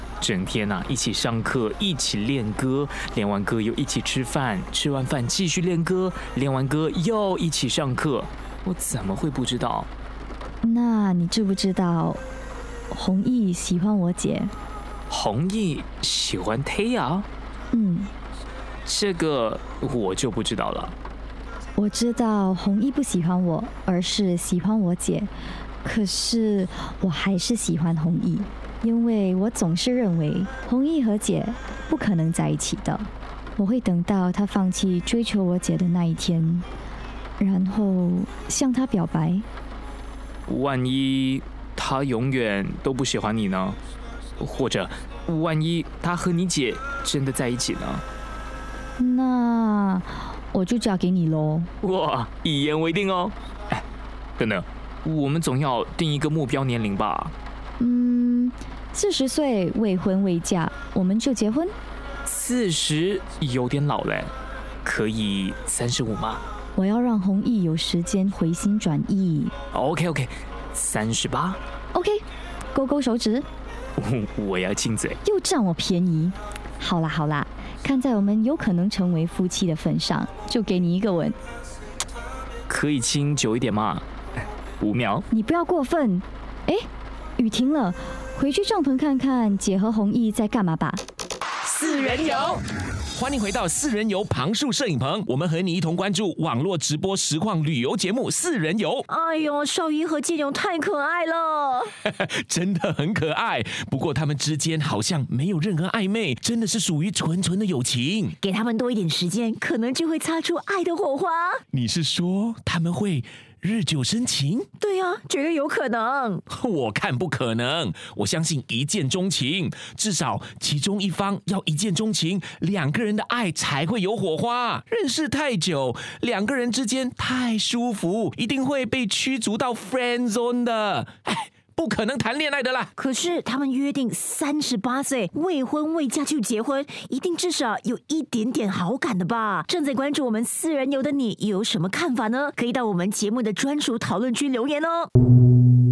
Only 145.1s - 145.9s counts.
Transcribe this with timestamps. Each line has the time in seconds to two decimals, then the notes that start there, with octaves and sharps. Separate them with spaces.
145.15 B2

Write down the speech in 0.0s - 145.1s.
整天呐、一起上课，一起练歌，练完歌又一起吃饭，吃完饭继续练歌，练完歌又一起上课。我怎么会不知道？那你知不知道，弘毅喜欢我姐？弘毅喜欢 Taya，嗯，这个我就不知道了。我知道弘毅不喜欢我，而是喜欢我姐。可是我还是喜欢弘毅，因为我总是认为弘毅和姐不可能在一起的。我会等到他放弃追求我姐的那一天，然后向他表白。万一他永远都不喜欢你呢？或者，万一他和你姐真的在一起呢？那我就嫁给你喽。哇，一言为定哦！哎，等等，我们总要定一个目标年龄吧？嗯，四十岁未婚未嫁，我们就结婚。四十有点老嘞，可以三十五吗我要让弘毅有时间回心转意。？OK OK，三十八，OK，勾勾手指，我要亲嘴。又占我便宜。好啦好啦，看在我们有可能成为夫妻的份上，就给你一个吻。可以亲久一点吗？五秒。你不要过分。哎，雨停了，回去帐篷看看姐和弘毅在干嘛吧。四人游。欢迎回到四人游旁树摄影棚，我们和你一同关注网络直播实况旅游节目《四人游》，哎呦，邵怡和建勇太可爱了。真的很可爱。不过他们之间好像没有任何暧昧，真的是属于纯纯的友情。给他们多一点时间，可能就会擦出爱的火花。你是说他们会日久生情？对啊，绝对有可能。我看不可能，我相信一见钟情，至少其中一方要一见钟情，两个人的爱才会有火花。认识太久，两个人之间太舒服，一定会被驱逐到 friend zone 的。哎。不可能谈恋爱的啦！可是他们约定三十八岁未婚未嫁就结婚，一定至少有一点点好感的吧？正在关注我们四人游的你有什么看法呢？可以到我们节目的专属讨论区留言哦。